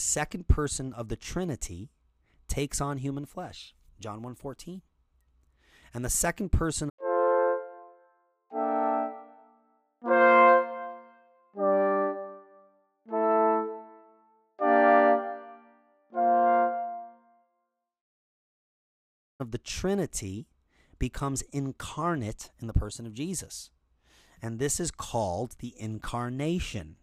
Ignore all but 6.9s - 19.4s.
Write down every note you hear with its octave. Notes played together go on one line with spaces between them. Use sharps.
F4 A4 C5
A#3 D4 A4 E5 G5
A#3 F4 C5 F5
G3 D4 G4 D5
A3 E4 A4 E5
A#3 D4 G4 D5 F5
A#3 F4 C5 F5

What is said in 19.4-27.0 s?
of the Trinity becomes incarnate in the person of Jesus. And this is called the incarnation,